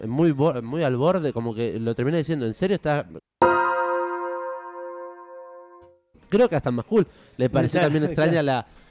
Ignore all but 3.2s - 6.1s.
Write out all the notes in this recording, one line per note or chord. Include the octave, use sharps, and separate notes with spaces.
F4 C5 A#5 B5 D#6 F6